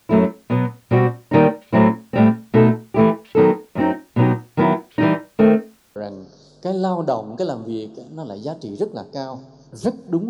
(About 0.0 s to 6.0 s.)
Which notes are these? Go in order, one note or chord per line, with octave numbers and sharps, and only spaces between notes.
F#2 F#3 A3 E4
B2 F#3 B3
B2 G3 C4 F#4
D#2 D#3 G3 D#4
A2 F#3 C4 E4
A2 G3 C4
B2 A3 D#4 A4
E3 A3 E4 G4
D#3 F#3 B3 D#4 A4
F#2 F#3 C4 D#4
B2 F#3 B3 D#4 G4
D#3 F#3 B3 E4
E3 G3 D#4
D#3 A3 C4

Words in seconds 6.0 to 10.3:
rằng cái lao động, cái làm việc nó lại giá trị rất là cao, rất đúng